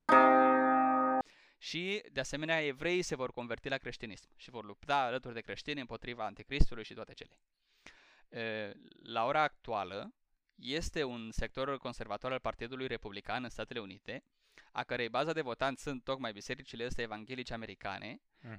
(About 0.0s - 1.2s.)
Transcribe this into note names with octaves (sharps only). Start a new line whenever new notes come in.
C3 D#4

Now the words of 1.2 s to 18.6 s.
Și, de asemenea, evreii se vor converti la creștinism și vor lupta alături de creștini împotriva anticristului și toate cele. La ora actuală, este un sector conservator al Partidului Republican în Statele Unite, a cărei baza de votanți sunt tocmai bisericile astea evanghelice americane uh-huh.